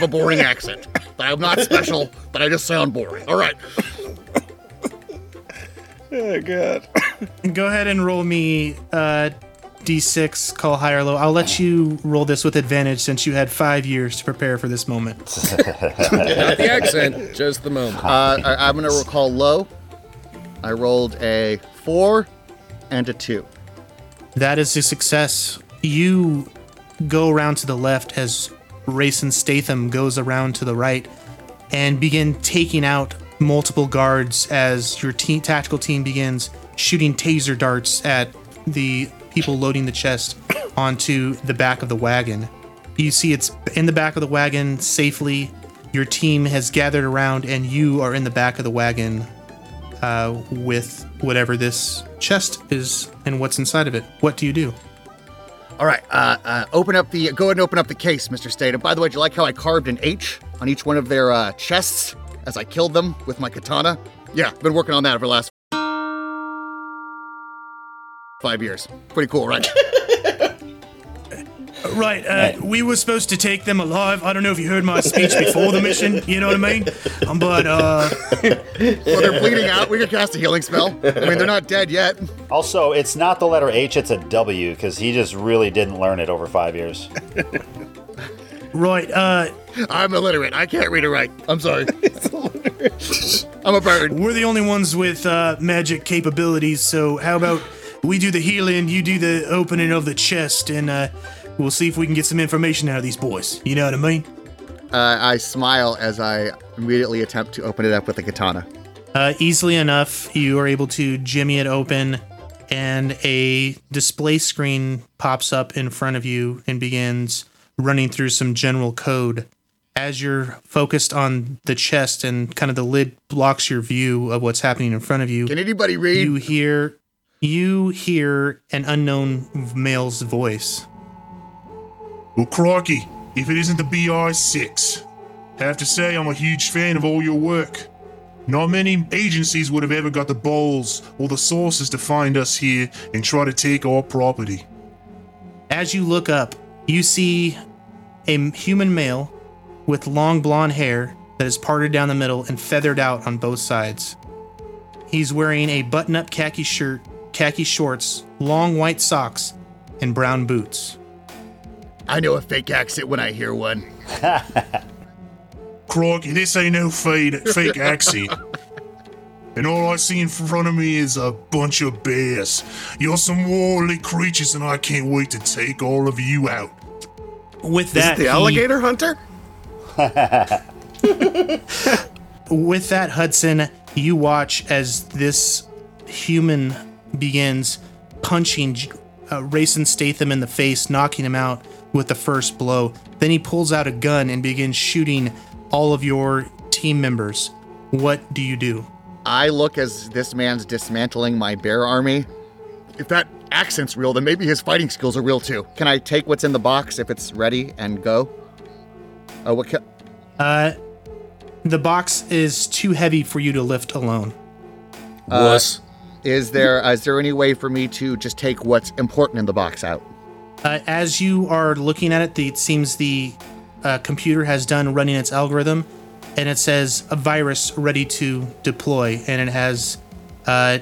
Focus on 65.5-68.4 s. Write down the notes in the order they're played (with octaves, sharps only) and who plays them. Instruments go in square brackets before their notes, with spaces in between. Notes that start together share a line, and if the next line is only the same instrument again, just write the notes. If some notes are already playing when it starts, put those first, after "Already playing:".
[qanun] D#4 [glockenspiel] A#5 D6 F6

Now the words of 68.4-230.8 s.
five years. Pretty cool, right? Right, uh, we were supposed to take them alive. I don't know if you heard my speech before the mission, you know what I mean? Um, but, uh, well, they're bleeding out. We could cast a healing spell. I mean, they're not dead yet. Also, it's not the letter H, it's a W, because he just really didn't learn it over five years. right, uh, I'm illiterate. I can't read or write. I'm sorry. I'm a bird. we're the only ones with, uh, magic capabilities, so how about we do the healing, you do the opening of the chest, and, uh, we'll see if we can get some information out of these boys. You know what I mean? Uh, I smile as I immediately attempt to open it up with a katana. Uh, easily enough, you are able to jimmy it open, and a display screen pops up in front of you and begins running through some general code. As you're focused on the chest and kind of the lid blocks your view of what's happening in front of you, Can anybody read? you hear you hear an unknown male's voice. Well, crikey, if it isn't the BI6. Have to say, I'm a huge fan of all your work. Not many agencies would have ever got the balls or the sources to find us here and try to take our property. As you look up, you see a human male with long blonde hair that is parted down the middle and feathered out on both sides. He's wearing a button up khaki shirt, khaki shorts, long white socks, and brown boots. I know a fake accent when I hear one. Crikey, this ain't no fake, fake accent. And all I see in front of me is a bunch of bears. You're some warlike creatures, and I can't wait to take all of you out. With Is that, it the he- alligator hunter? with that, Hudson, you watch as this human begins punching uh, Rayson Statham in the face, knocking him out with the first blow. Then he pulls out a gun and begins shooting all of your team members. What do you do? I look as this man's dismantling my bear army. If that accent's real, then maybe his fighting skills are real too. Can I take what's in the box if it's ready and go? Oh, what? Ca- Uh, the box is too heavy for you to lift alone. Wuss. Is there is there any way for me to just take what's important in the box out? Uh, as you are looking at it, the, it seems the uh, computer has done running its algorithm, and it says a virus ready to deploy, and it has uh,